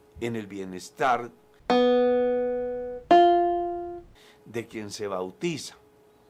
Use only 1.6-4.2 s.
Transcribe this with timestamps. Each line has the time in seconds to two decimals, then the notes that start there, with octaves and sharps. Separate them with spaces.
1.70 B3
3.11 F4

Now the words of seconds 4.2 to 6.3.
de quien se bautiza.